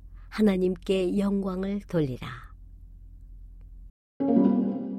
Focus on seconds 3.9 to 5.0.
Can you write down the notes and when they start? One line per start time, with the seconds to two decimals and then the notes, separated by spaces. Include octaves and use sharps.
4.20 C#4
4.28 A#3
4.36 G3
4.44 C4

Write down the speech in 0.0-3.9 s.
하나님께 영광을 돌리라.